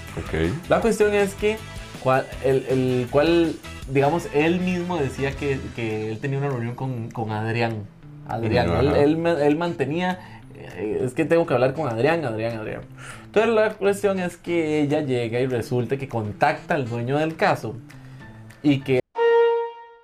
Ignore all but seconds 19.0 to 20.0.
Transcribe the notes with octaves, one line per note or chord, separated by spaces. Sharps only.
A#4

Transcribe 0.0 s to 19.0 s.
Ok. La cuestión es que cual, el, el cual, digamos, él mismo decía que, que él tenía una reunión con, con Adrián. Adrián, él, él, ma- él mantenía, es que tengo que hablar con Adrián, Adrián, Adrián. Entonces la cuestión es que ella llega y resulta que contacta al dueño del caso y que